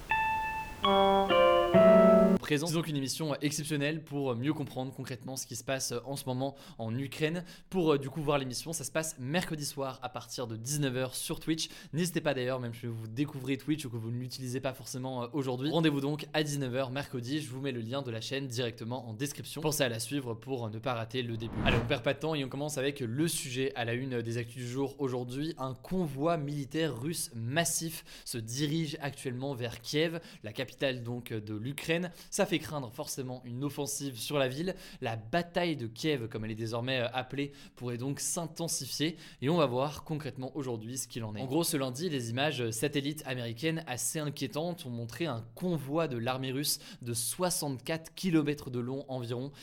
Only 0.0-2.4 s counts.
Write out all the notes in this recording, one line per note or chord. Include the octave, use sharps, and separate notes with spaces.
A5
G3 C#6
F4 C5 D5
F#3 G3 A3 E5